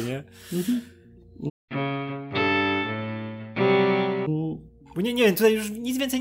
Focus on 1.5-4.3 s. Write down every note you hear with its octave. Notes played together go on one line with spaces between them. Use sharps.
C#3
G2 A4
A2
C3 F#3 G3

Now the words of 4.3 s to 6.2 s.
Bo nie, nie wiem, tutaj już nic więcej